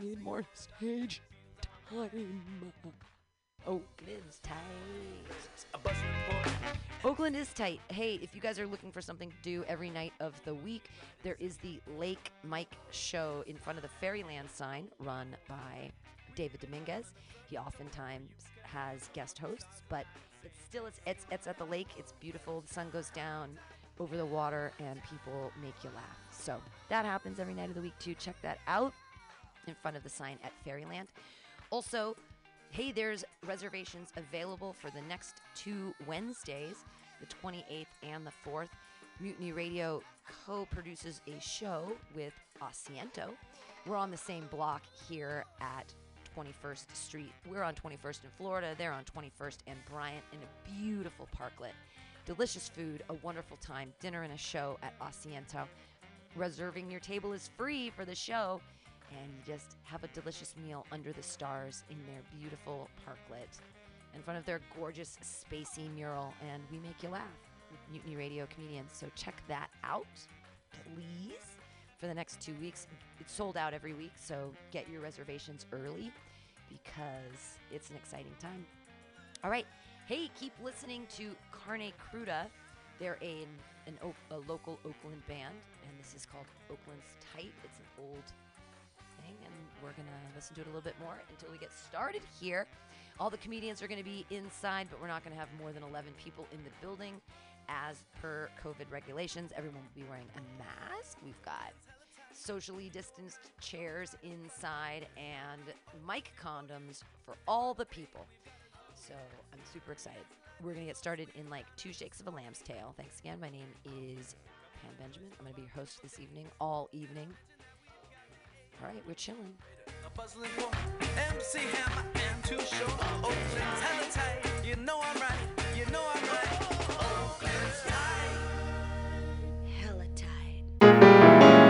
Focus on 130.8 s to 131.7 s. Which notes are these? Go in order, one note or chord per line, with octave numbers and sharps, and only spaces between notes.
A#2 G#3 G#4
G3 G#3 G4
A#2 E3 E4
G#3 C#4